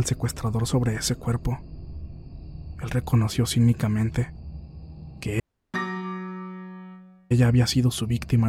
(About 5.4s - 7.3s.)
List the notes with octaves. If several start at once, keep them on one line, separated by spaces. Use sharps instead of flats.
F#3 D6 A#6